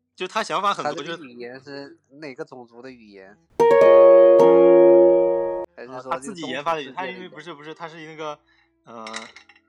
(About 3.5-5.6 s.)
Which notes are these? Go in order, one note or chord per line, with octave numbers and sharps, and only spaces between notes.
A#4
C#5
G#3 F4 D#5
F3 C#4 F4 A#4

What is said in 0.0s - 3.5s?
就他想法很多，就是语言是哪个种族的语言？